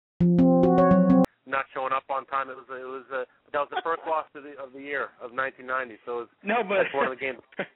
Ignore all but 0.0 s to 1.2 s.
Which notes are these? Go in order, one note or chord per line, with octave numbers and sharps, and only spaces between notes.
F3
C4
F#4
C#5
F#3
C4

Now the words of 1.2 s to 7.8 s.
not showing up on time. It was it was uh, that was the first loss of the of the year of 1990. So it was, No, but that's one of the games.